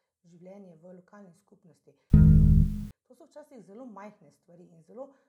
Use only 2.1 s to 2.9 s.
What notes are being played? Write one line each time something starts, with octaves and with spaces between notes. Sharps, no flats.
D1 F2 D#3 G#3